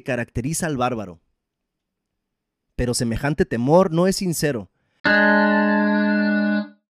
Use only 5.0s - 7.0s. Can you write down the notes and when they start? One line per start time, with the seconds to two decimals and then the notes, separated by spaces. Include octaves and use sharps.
5.05 G#3 D4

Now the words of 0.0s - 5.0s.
caracteriza al bárbaro. Pero semejante temor no es sincero,